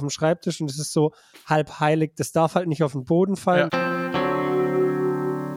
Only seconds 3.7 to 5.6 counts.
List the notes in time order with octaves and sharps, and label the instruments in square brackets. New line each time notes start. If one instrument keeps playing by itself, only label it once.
[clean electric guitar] F3 C4
[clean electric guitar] D3 F#3 C4 [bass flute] F#4